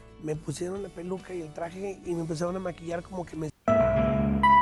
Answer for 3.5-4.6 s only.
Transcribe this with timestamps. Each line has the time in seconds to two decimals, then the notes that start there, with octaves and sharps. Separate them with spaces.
3.68 G#2 A#3 E5
3.80 B1
3.96 C#2 G#3 A#3
4.43 B5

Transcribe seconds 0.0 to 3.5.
me pusieron la peluca y el traje y me empezaron a maquillar, como que me